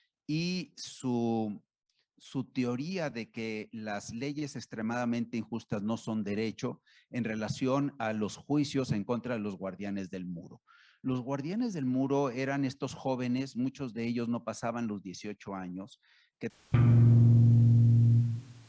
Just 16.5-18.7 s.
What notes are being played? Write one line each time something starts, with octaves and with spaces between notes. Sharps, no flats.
A#2 C#3 E3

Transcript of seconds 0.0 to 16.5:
y su, su teoría de que las leyes extremadamente injustas no son derecho en relación a los juicios en contra de los guardianes del muro. Los guardianes del muro eran estos jóvenes, muchos de ellos no pasaban los 18 años, que